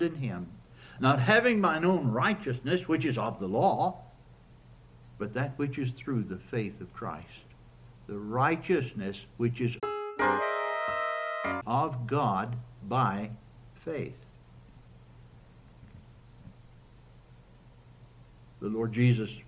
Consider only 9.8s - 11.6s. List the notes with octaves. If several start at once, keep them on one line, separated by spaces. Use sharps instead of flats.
G#4 E6
G2 C4 D4 G#4 A#4 C5 D5 G#5
D#5 E5
E6
F#2 D5 F5 B5